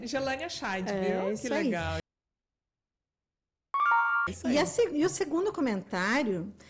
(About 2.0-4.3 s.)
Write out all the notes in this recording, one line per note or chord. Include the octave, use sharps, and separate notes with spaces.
C#6
D6
F6
A#5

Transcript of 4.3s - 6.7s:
Isso aí. E, a, e, o segundo comentário,